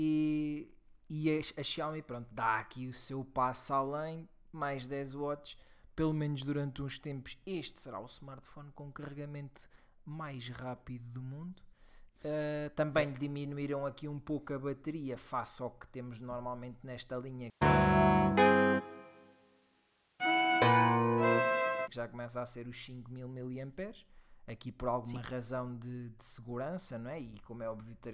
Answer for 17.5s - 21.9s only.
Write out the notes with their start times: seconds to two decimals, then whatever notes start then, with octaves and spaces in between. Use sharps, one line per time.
17.62 D2 G2 E3 F#3
18.37 C4 G#4 G#5
20.20 E4 F#5
20.62 A#2 B4
21.20 C5 E5